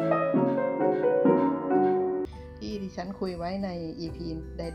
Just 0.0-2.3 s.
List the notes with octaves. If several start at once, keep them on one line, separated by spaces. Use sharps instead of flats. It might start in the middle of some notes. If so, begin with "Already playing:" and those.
Already playing: E3 A3 C#4 E4 E5
D#5
C#3 F#3 A#3 C#5
C5
D#3 G#3 C#4 F#4 A#4 C5
B4
F#2 D#3 F#3 A#3 A#4
G2 D3 G3 F#4